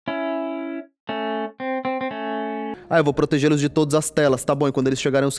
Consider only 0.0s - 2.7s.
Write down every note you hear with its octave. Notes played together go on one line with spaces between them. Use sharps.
C#4 E4
A3 C#4
C4
C4
C4
A3 C#4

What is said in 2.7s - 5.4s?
Ah, eu vou protegê-los de todas as telas, tá bom, e quando eles chegarem aos